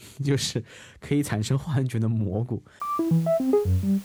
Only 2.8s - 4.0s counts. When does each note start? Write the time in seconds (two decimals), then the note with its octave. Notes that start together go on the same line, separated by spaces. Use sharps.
2.82 D6
2.99 E4
3.11 E3
3.26 E5
3.40 C4
3.53 G#4
3.65 F#2
3.83 G3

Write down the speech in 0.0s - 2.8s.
就是可以产生幻觉的蘑菇。